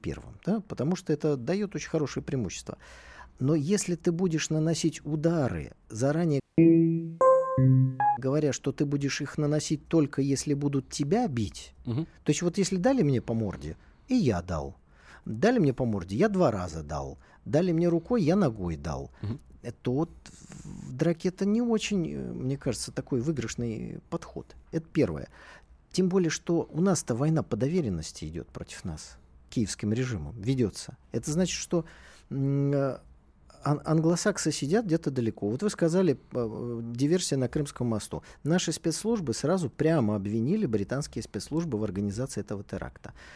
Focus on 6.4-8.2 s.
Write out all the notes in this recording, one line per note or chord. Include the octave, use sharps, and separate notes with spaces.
E3
C5
C3
G#5